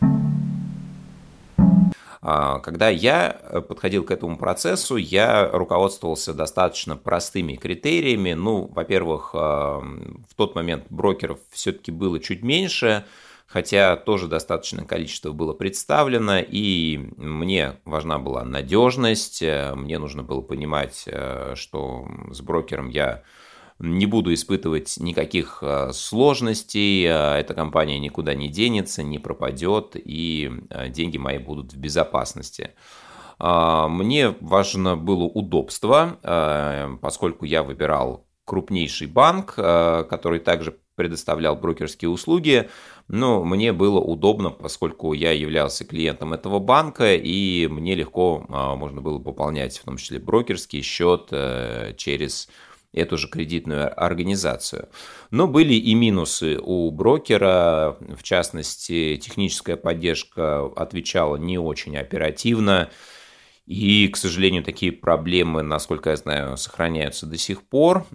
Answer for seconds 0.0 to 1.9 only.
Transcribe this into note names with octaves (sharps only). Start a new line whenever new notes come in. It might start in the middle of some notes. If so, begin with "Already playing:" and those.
D3 F#3 A3 C4
F3 G3 C#4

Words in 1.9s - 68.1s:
А, когда я э, подходил к этому процессу, я руководствовался достаточно простыми критериями. Ну, во-первых, в тот момент брокеров все-таки было чуть меньше, хотя тоже достаточное количество было представлено, и мне важна была надежность, э, мне нужно было понимать, э, что с брокером я не буду испытывать никаких э, сложностей, э, эта компания никуда не денется, не пропадет, и э, деньги мои будут в безопасности. А, мне важно было удобство, поскольку я выбирал крупнейший банк, который также предоставлял брокерские услуги, но мне было удобно, поскольку я являлся клиентом этого банка, и мне легко можно было пополнять в том числе брокерский счет через эту же кредитную организацию. Но были и минусы у брокера, в частности, техническая поддержка отвечала не очень оперативно, и, к сожалению, такие проблемы, насколько я знаю, сохраняются до сих пор.